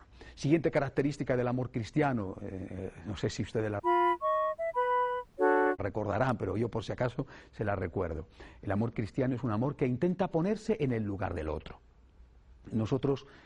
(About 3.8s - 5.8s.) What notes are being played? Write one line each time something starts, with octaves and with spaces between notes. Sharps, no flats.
F4 B5
D#5 C#6
E5
B4 B5
D4 F#4 A4 C#5